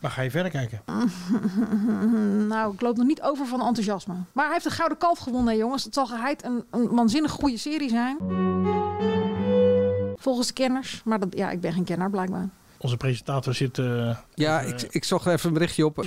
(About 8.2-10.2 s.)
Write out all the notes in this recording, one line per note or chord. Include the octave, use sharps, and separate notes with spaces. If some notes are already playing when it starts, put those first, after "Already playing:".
Already playing: F#2
F#4
G#4
G2 A4
F#2
G2
G2 B4